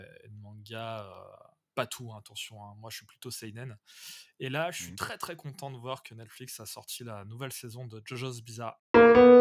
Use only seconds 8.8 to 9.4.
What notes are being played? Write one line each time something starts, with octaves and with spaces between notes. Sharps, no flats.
A#3
B3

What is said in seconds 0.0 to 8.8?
et, de manga pas tout, hein, attention, hein. moi je suis plutôt Seinen. Et là, je suis mmh. très très content de voir que Netflix a sorti la nouvelle saison de JoJo's Bizarre